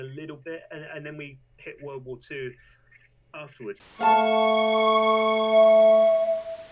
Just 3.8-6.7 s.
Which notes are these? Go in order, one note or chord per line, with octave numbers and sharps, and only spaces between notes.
A3 F5 A5 C#6
E5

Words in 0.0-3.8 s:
a little bit, and, and then we hit World War Two afterwards.